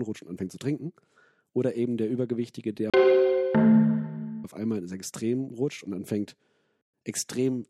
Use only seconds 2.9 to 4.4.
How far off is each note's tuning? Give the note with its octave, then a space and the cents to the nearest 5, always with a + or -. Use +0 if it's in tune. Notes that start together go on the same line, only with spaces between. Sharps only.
F#4 +40 C5 +0
D#3 +15 A3 +0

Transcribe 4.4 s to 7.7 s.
auf einmal ins Extrem rutscht und anfängt extrem